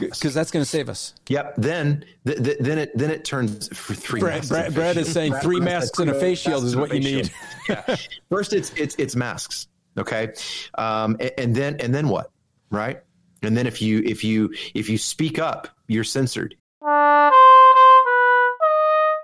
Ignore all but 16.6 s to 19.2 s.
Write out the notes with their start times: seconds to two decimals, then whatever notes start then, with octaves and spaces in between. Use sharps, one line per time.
16.84 D4
17.31 C5
17.74 C5
18.06 B4
18.62 D#5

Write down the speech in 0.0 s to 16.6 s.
because that's going to save us. Yep. Then th- th- then it then it turns for three. Brad- masks Brad- and Brad is saying shield. three Brad masks and a face shield masks is what you need. yeah. First, it's it's it's masks. Okay, um, and, and then and then what? Right. And then if you if you if you speak up, you're censored.